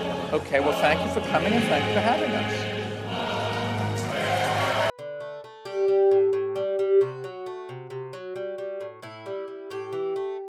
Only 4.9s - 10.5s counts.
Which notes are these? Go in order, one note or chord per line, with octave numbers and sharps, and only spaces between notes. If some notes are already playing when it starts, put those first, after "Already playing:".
Already playing: B4
D3
A3
A3
G3 G4
G3
A2
A2
G3
G3
C3 F#4
F#3
A3
C3
C3
F#3
G3
G3
A2
A2 E4
G3
G3
A2 G4
E3
A3